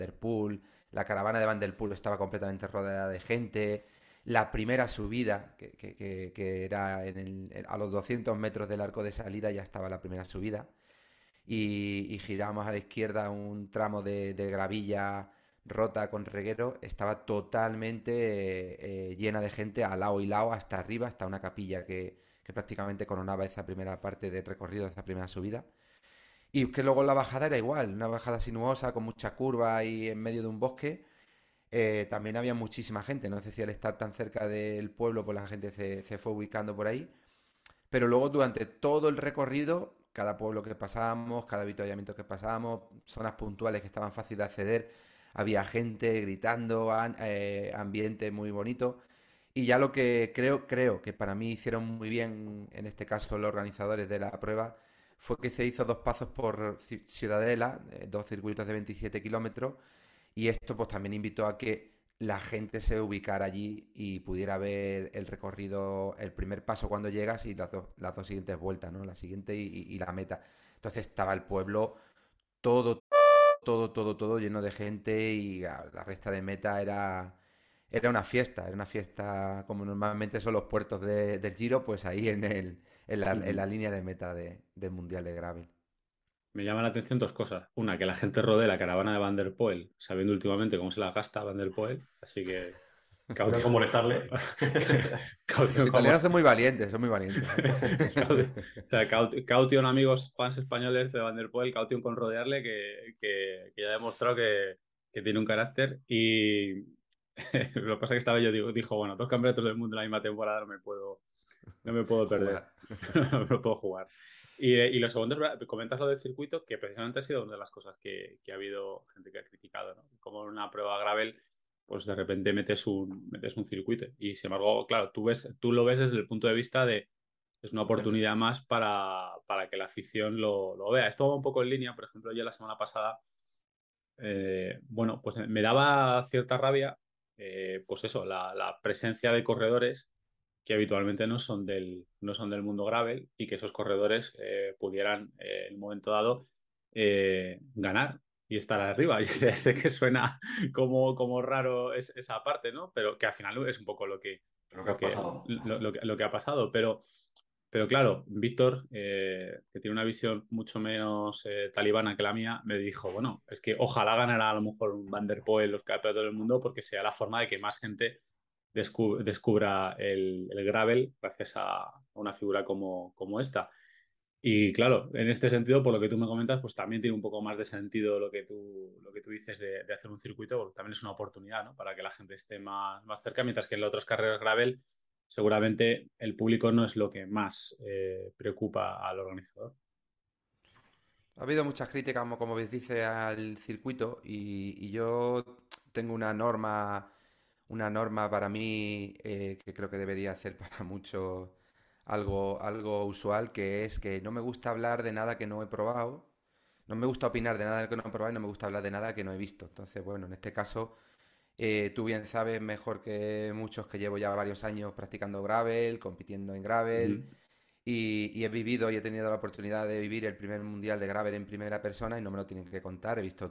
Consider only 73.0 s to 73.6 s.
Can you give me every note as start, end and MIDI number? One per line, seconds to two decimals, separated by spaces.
73.13 73.51 74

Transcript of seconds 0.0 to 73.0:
Der Poel, la caravana de Van Der Poel estaba completamente rodeada de gente, la primera subida, que, era en a los 200 metros del arco de salida ya estaba la primera subida, y, giramos a la izquierda un tramo de, gravilla rota con reguero, estaba totalmente eh, llena de gente a lado y lado hasta arriba, hasta una capilla que, prácticamente coronaba esa primera parte del recorrido, esa primera subida. Y que luego la bajada era igual, una bajada sinuosa con mucha curva y en medio de un bosque. Eh, también había muchísima gente, no sé si al estar tan cerca del pueblo, pues la gente se, se fue ubicando por ahí. Pero luego durante todo el recorrido cada pueblo que pasábamos, cada avituallamiento que pasábamos, zonas puntuales que estaban fáciles de acceder, había gente gritando, eh, ambiente muy bonito. Y ya lo que creo, creo que para mí hicieron muy bien, en este caso los organizadores de la prueba, fue que se hizo dos pasos por Ciudadela, eh, dos circuitos de 27 kilómetros, y esto pues también invitó a que la gente se ubicara allí y pudiera ver el recorrido, el primer paso cuando llegas y las, las dos siguientes vueltas, ¿no? La siguiente y, la meta. Entonces estaba el pueblo todo,